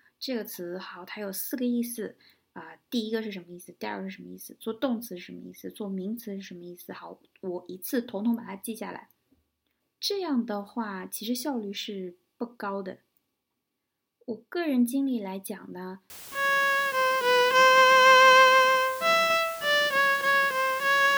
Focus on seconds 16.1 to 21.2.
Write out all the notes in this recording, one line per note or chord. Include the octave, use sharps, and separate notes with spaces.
C#5
C5
B4
C5
E5
D5
C#5
C#5
C5
C#5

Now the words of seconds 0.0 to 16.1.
这个词好，它有四个意思啊，第一个是什么意思，第二个是什么意思，做动词是什么意思，做名词是什么意思，好，我一次统统把它记下来。这样的话，其实效率是不高的。我个人经历来讲呢。